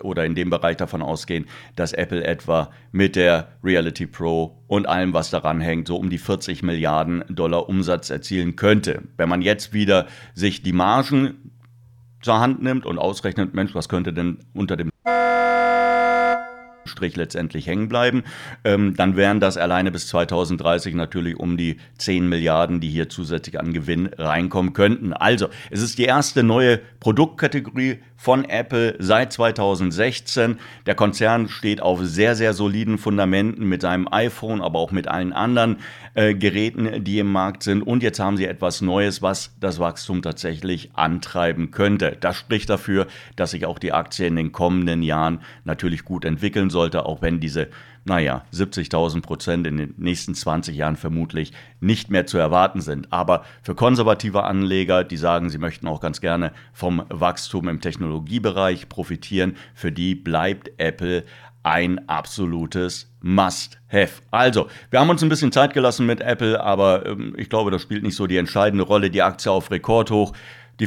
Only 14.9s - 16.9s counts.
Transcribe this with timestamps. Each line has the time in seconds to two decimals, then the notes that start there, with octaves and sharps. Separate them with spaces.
15.06 B3 F5